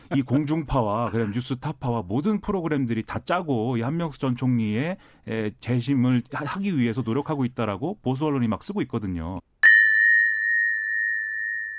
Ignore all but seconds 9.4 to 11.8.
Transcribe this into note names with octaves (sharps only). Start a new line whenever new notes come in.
A6 A#6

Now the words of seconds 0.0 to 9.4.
이 공중파와 그다음 뉴스타파와 모든 프로그램들이 다 짜고 이 한명숙 전 총리의 재심을 하기 위해서 노력하고 있다라고 보수 언론이 막 쓰고 있거든요.